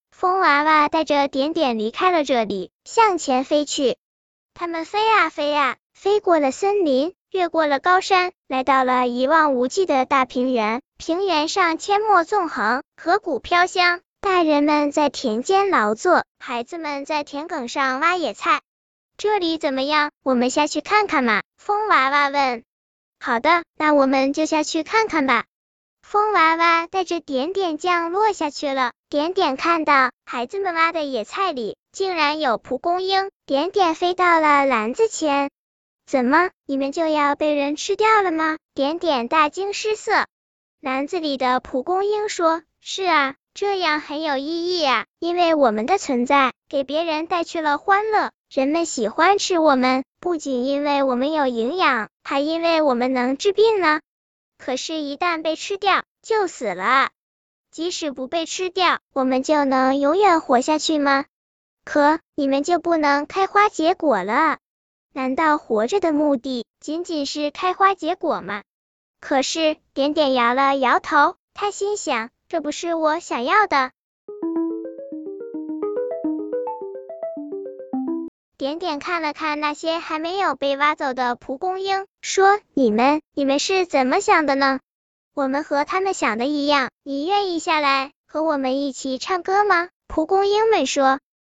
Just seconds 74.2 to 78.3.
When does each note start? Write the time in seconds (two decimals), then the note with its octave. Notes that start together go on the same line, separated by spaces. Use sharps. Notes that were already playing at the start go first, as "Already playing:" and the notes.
74.28 G#4
74.43 E4
74.56 E4
74.70 A4
74.85 C5
74.98 C#5
75.12 D#4
75.26 G4
75.40 A#4
75.54 D#4
75.69 D#4
75.83 G#4
75.96 B4
76.11 E5
76.24 D#4
76.39 G#4
76.53 B4
76.67 A5
76.81 G4
76.95 C5
77.09 E5
77.23 E5
77.37 D4
77.52 G4
77.66 C5
77.79 C5
77.93 C4
78.08 E4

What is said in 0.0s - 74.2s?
风娃娃带着点点离开了这里，向前飞去。他们飞啊飞啊，飞过了森林，越过了高山，来到了一望无际的大平原。平原上阡陌纵横，河谷飘香。大人们在田间劳作，孩子们在田埂上挖野菜。这里怎么样？我们下去看看嘛。风娃娃问。好的，那我们就下去看看吧。风娃娃带着点点降落下去了。点点看到孩子们挖的野菜里竟然有蒲公英，点点飞到了篮子前。怎么，你们就要被人吃掉了吗？点点大惊失色。篮子里的蒲公英说：“是啊，这样很有意义啊，因为我们的存在给别人带去了欢乐，人们喜欢吃我们，不仅因为我们有营养，还因为我们能治病呢。可是，一旦被吃掉，就死了。即使不被吃掉，我们就能永远活下去吗？可你们就不能开花结果了？难道活着的目的仅仅是开花结果吗？”可是，点点摇了摇头，他心想，这不是我想要的。